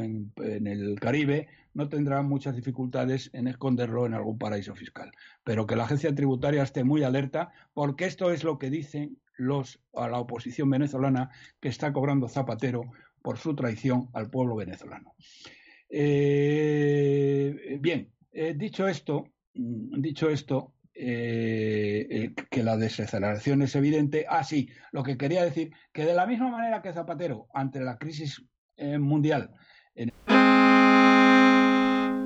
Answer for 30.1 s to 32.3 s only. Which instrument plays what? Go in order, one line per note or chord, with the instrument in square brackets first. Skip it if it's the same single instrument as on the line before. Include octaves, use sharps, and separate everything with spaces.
[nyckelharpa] G#3 C4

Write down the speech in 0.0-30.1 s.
en, el Caribe no tendrá muchas dificultades en esconderlo en algún paraíso fiscal. Pero que la agencia tributaria esté muy alerta porque esto es lo que dicen los a la oposición venezolana que está cobrando Zapatero por su traición al pueblo venezolano. Eh, bien, eh, dicho esto, mm, dicho esto, eh, eh, que la desaceleración es evidente. Ah, sí, lo que quería decir, que de la misma manera que Zapatero, ante la crisis eh, mundial en